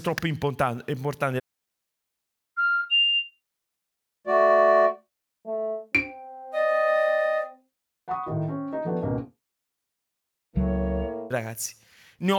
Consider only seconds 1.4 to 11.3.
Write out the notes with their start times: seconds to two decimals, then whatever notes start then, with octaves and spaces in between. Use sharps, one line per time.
2.56 F6
2.89 F7
4.27 A3 F#4 D5
5.46 A3
5.95 C4 D7
6.53 D5 D#5
8.08 F#5 B5 C#6 D#6
8.26 A2 D#3
8.48 C4 C#4
8.73 D#4
8.84 F3 A3 B3 C4 D4
9.02 C#2 G#2 B2 A#3 C4
10.56 C#2 A2 C#3 F#3 A#3 C#5